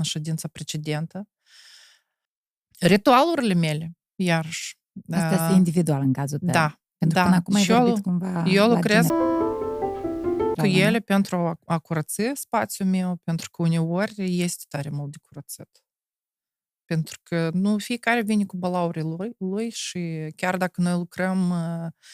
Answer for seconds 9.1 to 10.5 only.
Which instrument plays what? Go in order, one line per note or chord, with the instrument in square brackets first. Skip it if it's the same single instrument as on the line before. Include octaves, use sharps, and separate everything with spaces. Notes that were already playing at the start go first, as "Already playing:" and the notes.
Already playing: [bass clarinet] E4 [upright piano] D5
[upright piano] C5
A4
A4
G4
E4
F4
A4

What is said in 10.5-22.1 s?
general, nu? ele pentru a, a curăți spațiul meu, pentru că uneori este tare mult de curățat. Pentru că nu fiecare vine cu balaurii lui, lui și chiar dacă noi lucrăm uh,